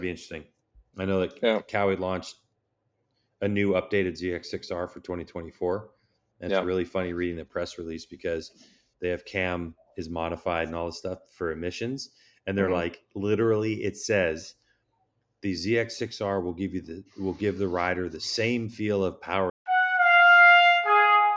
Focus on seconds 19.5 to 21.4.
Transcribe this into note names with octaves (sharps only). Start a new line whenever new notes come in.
F#5
F5
G#4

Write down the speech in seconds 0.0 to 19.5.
be interesting. I know that Yeah. Kawi launched a new updated ZX6R for 2024. And Yeah. it's really funny reading the press release because they have cam is modified and all this stuff for emissions. And they're Mhm. like, literally, it says the ZX6R will give you the will give the rider the same feel of power